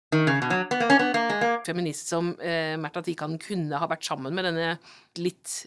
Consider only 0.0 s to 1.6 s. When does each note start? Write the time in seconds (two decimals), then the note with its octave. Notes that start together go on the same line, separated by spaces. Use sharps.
0.12 D#3
0.27 C#3
0.42 B2
0.50 F#3
0.71 B3
0.80 A#3
0.90 C#4
0.99 B3
1.14 A#3
1.30 G#3
1.41 A#3